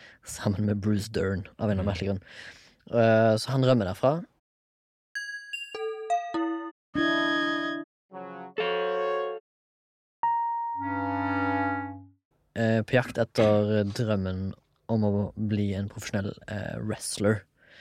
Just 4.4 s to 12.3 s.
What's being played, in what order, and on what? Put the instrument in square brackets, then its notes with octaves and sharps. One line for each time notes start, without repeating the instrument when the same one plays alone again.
[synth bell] G#6
F7
A4
F5
E4
[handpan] D4 E4 [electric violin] D#5 G#6
[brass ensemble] C#3 F3 F#3
[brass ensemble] F#4 C5 C#5 [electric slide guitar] A4 F5
[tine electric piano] A#5
[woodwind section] G2 C#4